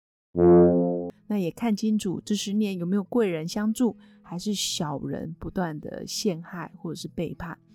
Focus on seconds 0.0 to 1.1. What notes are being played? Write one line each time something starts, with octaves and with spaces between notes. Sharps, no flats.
F2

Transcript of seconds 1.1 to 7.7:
那也看清楚这十年有没有贵人相助，还是小人不断的陷害或者是背叛，